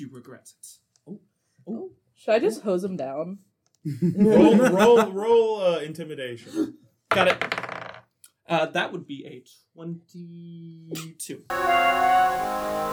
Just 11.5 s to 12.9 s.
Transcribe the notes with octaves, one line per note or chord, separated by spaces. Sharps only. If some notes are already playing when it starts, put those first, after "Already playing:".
Already playing: F3 C4 F#4 C#5
F5
F#5
D#3 G#3 C4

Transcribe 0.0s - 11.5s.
you regret it." Oh. Should I just hose him down? roll roll roll uh, intimidation. Got it. Uh, that would be a twenty-two.